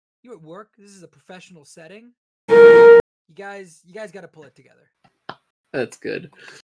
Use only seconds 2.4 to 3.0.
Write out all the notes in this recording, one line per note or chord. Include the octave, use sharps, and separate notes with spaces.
A#4